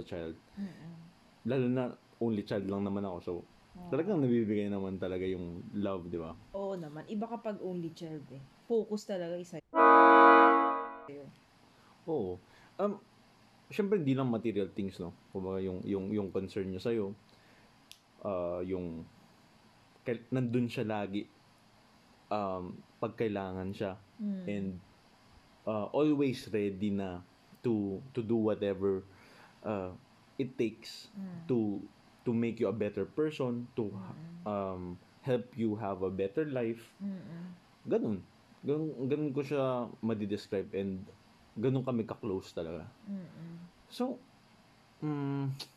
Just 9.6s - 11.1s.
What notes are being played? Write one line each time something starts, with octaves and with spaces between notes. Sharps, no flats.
A#3 C#4 D#4 E4 B4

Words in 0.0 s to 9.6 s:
a child. Mm-mm. Lalo na only child lang naman ako. So, Oh. talagang nabibigay naman talaga yung love, di ba? Oo naman. Iba kapag only child eh. Focus talaga isa